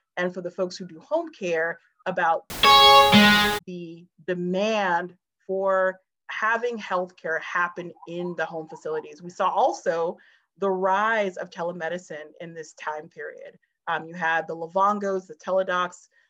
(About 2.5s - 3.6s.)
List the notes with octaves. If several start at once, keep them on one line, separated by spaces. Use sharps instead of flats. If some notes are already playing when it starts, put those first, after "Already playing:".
G#4 C#5
G#3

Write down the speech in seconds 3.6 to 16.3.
the demand for having healthcare happen in the home facilities. We saw also the rise of telemedicine in this time period. Um, you had the Livongos, the Teladocs,